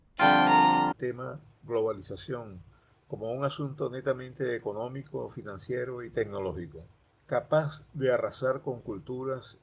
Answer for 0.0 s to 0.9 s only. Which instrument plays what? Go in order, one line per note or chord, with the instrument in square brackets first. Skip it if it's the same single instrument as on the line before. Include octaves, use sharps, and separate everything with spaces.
[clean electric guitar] F2 D3 G3 D4 F4 [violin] G5
[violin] A#5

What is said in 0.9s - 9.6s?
tema globalización como un asunto netamente económico, financiero y tecnológico, capaz de arrasar con culturas,